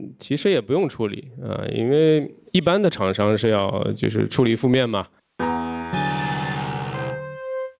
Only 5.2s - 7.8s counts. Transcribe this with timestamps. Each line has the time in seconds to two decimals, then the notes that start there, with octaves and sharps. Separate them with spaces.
5.39 E2 B3 A#5
5.93 C2 D3 F#3 G#5 A6
6.94 C5